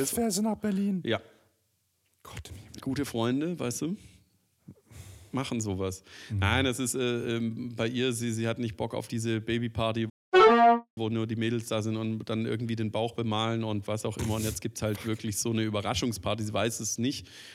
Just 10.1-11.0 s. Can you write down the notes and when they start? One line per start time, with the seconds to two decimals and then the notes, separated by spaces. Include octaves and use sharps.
10.34 F#4
10.40 A4
10.47 A#3